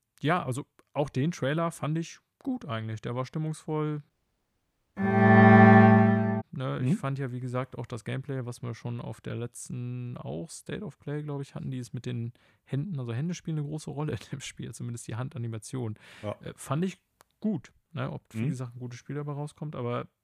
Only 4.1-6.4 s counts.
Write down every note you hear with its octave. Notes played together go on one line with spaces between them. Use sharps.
A2 G3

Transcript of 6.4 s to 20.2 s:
Ne? Mhm. Ich fand ja, wie gesagt, auch das Gameplay, was wir schon auf der letzten auch State of Play, glaube ich, hatten, die ist mit den Händen, also Hände spielen eine große Rolle in dem Spiel, zumindest die Handanimation. Ja. Äh, fand ich gut. Ne? Ob, wie mhm. gesagt, ein gutes Spiel dabei rauskommt, aber